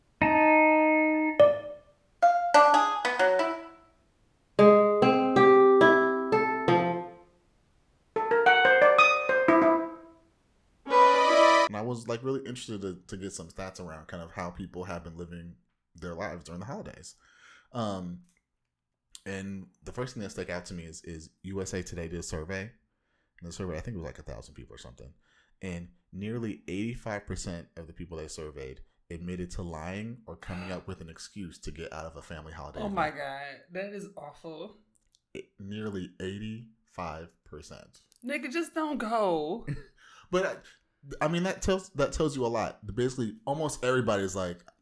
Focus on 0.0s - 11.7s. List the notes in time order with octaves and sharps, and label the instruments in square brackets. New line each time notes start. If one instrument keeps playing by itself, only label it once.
[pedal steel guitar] D#4 A5
[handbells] D5
[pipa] F5
D4
G#4
B3
F#3
E4
[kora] G#3
C4
G4
E4
A4
F3
[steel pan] A4
A#4
F#5
C5
D5
D#6
C5
E4
E4
[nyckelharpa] C#4 B4 [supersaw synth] D5 D#5 B5
[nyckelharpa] E4